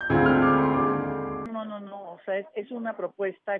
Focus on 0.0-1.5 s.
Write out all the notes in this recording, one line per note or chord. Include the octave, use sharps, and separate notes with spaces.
G6
D2 D3 G#3 C4 F4 G#6
F6
D6
C6
D#2 D3 G#3 D6